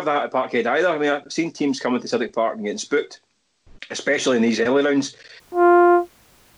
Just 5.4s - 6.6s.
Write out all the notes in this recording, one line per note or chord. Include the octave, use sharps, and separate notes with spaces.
F4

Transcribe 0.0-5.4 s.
that at Parkhead either. I mean, I've seen teams coming to Celtic Park and getting spooked, especially in these early rounds.